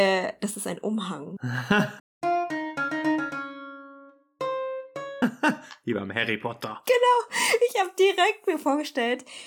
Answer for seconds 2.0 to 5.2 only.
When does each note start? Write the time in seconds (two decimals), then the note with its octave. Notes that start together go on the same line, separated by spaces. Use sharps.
2.23 F4
2.50 D#4
2.77 C#4
2.91 D#4
3.04 D#4
3.18 C#4
3.32 C#4
4.41 C5
4.96 C#5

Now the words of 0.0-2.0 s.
Äh, das ist ein Umhang.